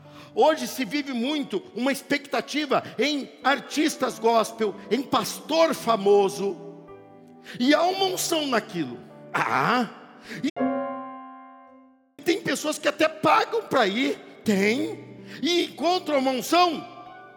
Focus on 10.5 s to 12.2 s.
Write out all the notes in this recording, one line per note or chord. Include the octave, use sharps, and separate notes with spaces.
C4 C#5 F5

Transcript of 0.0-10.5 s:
Hoje se vive muito uma expectativa em artistas gospel, em pastor famoso, e há uma unção naquilo. Ah, e